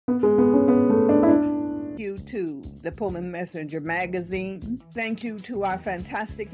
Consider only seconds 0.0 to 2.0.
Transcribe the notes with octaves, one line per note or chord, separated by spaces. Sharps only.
B3
G#3
B3
C#4
B3
A3
D4
E4
D4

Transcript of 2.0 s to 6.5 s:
you to the Pullman Messenger magazine. Thank you to our fantastic